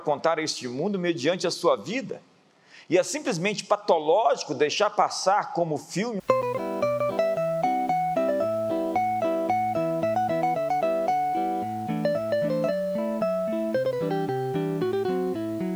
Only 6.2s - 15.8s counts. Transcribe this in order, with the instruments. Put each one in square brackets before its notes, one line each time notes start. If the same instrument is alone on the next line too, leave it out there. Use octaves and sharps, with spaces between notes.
[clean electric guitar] B2 C5
B4
G3 B3 E4 C5
B2 D5
D5
G3 B3 E4
E5
E3 E5
G3 C4 E4 F#5
E3 F#5
G3 C4 E4 E5
D5
A2 E5
G3 B3 E4
A2 F#5
G3 B3 E4 E5
A2 F#5
E3 B3 E4 E5
A2 E5
F#5
E3 B3 E4 E5
F#5
D3 E5
F#5
G3 B3 E4 E5
D3 F#5
G3 B3 E4
A2
E3 A3 D4
D5
A2 E5
D5
E3 A3 D4
C5
E5
F#3 D5
A3 E4
F#3 E5
A3 E4
C3 C5
C5
B4
E3 G3 D4
G4
C3 G4
E3 G3 D4
A2 F#4
G4
F#3 C4 F#4
A2 E4
F#3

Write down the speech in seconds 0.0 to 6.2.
contar a este mundo mediante a sua vida. E é simplesmente patológico deixar passar como filme